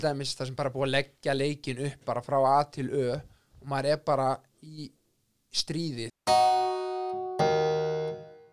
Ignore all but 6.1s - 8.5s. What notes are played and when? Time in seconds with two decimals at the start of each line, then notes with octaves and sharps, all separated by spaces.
6.27 D#4 F#4
7.39 D#2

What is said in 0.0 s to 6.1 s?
dæmis það sem bara búið að leggja leikin upp bara frá A til Ö og maður er bara í stríði,